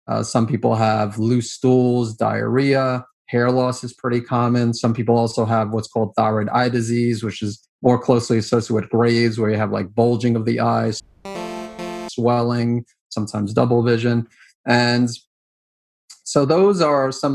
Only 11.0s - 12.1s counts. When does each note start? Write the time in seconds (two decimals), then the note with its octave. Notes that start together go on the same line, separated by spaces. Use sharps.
11.25 G3
11.35 F3 A3
11.78 F3 A3